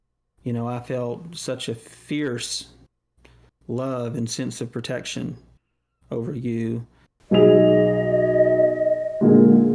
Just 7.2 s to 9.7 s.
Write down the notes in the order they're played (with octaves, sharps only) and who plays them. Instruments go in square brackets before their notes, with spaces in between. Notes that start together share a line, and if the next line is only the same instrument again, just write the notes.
[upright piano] B1 G#4 F7 [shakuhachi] D#5
[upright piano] A#2 D3 G#3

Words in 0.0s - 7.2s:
You know, I felt such a fierce love and sense of protection over you